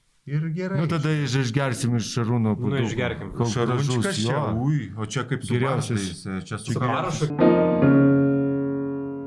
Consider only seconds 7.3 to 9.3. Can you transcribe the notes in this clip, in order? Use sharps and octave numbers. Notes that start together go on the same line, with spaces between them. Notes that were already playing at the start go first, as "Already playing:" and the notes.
Already playing: D3
F3 A#3 D#4
C#3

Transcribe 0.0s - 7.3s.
Ir gerai. Nu, tada iš- išgersim iš Šarūno. Nu, išgerkim. Šarūnčikas čia, jo. ui, o čia kaip su Geriausias. čia su parašu